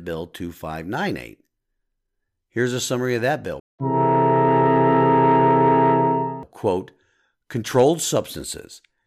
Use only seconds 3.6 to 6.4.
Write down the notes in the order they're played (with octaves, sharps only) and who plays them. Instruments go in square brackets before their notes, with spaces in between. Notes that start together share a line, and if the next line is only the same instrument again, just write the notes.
[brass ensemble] C3 E3 G#4 A4 E5 A#5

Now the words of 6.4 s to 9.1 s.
Quote, Controlled Substances,